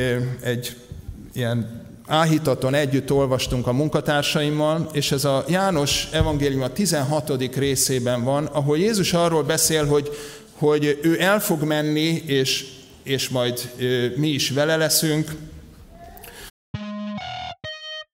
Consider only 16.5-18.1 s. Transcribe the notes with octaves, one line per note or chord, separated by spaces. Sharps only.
G#3
F5 F#5
D#5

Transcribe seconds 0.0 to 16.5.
egy ilyen áhítaton együtt olvastunk a munkatársaimmal, és ez a János evangélium a 16. részében van, ahol Jézus arról beszél, hogy, hogy ő el fog menni, és, és majd mi is vele leszünk,